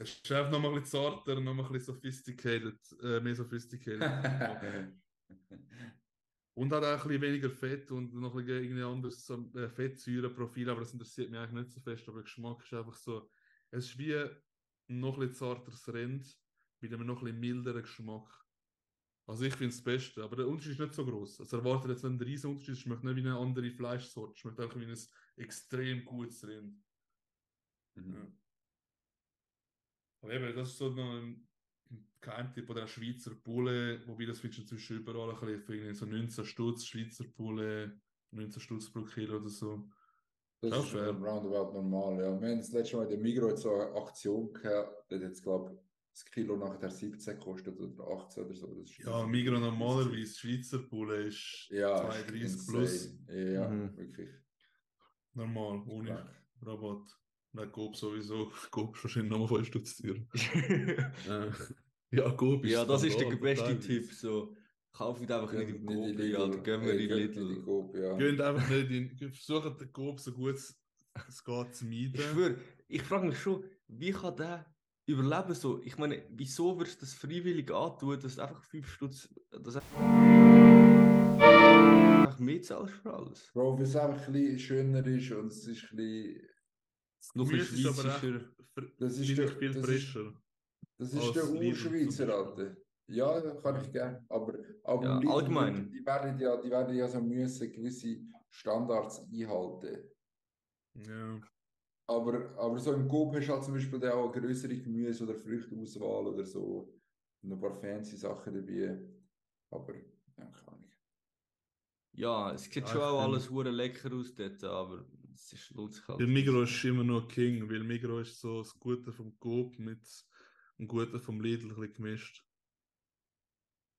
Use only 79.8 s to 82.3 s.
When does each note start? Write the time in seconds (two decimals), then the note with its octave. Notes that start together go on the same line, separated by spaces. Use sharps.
79.94 D3 G3 A#3
81.41 D3 F3 A3 E4 A#4 D5